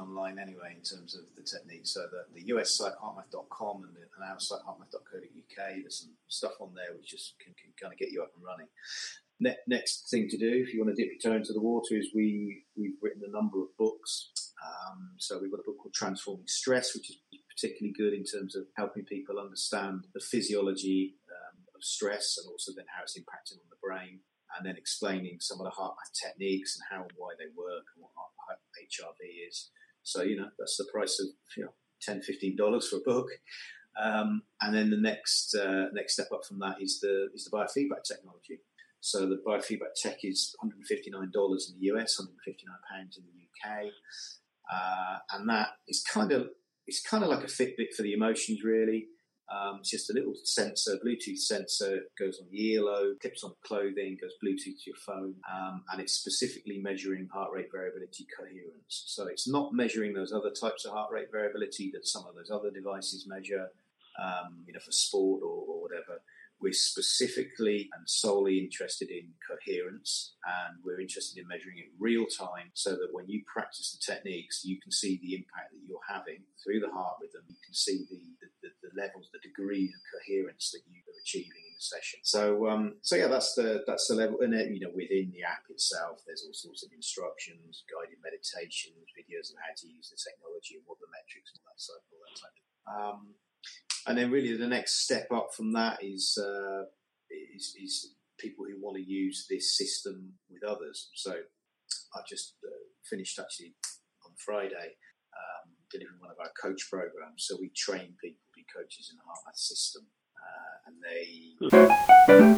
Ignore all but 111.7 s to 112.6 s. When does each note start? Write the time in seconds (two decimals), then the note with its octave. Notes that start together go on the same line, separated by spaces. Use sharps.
111.72 A3 E4 F#4 C5 C#5
111.90 G#5
112.09 F#5
112.28 C2 D4 B4 D5
112.39 A3 G4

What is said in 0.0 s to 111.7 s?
online anyway in terms of the technique. So the, the US site heartmath.com and, the, and our site heartmath.co.uk. There's some stuff on there which just can, can kind of get you up and running. Ne- next thing to do, if you want to dip your toe into the water, is we we've written a number of books. Um, so we've got a book called Transforming Stress, which is particularly good in terms of helping people understand the physiology of stress and also then how it's impacting on the brain, and then explaining some of the HeartMath techniques and how and why they work and what HRV is. So, you know, that's the price of, you know, $10, $15 for a book. Um, and then the next uh, next step up from that is the is the biofeedback technology. So the biofeedback tech is $159 in the US, £159 in the UK, uh, and that is kind of it's kind of like a Fitbit for the emotions, really. Um, it's just a little sensor, Bluetooth sensor, goes on the earlobe, clips on clothing, goes Bluetooth to your phone, um, and it's specifically measuring heart rate variability coherence. So it's not measuring those other types of heart rate variability that some of those other devices measure, um, you know, for sport or, or whatever. We're specifically and solely interested in coherence, and we're interested in measuring it real time so that when you practice the techniques, you can see the impact that you're having through the heart rhythm. You can see the, the, the levels, the degree of coherence that you are achieving in the session. So, um, so yeah, that's the that's the level. And then, you know, within the app itself, there's all sorts of instructions, guided meditations, videos of how to use the technology and what the metrics and all that sort all that type of. Um, and then really the next step up from that is, uh, is, is people who want to use this system with others. So I just uh, finished actually on Friday um, delivering one of our coach programs. So we train people to be coaches in the HeartMath system. Uh, and they hmm.